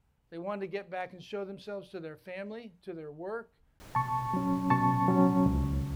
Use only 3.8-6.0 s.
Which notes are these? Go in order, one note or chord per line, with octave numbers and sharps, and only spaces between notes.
B2 A5 C#6
F#3 C#4
B2 A5 C#6
F#3 C#4
C#2